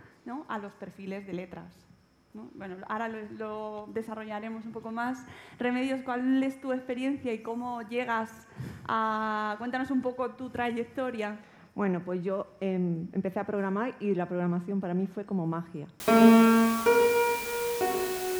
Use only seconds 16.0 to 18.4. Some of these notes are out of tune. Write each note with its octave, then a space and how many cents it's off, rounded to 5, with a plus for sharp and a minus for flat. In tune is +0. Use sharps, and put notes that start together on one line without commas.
A#3 -45
A#4 +30
F#4 -5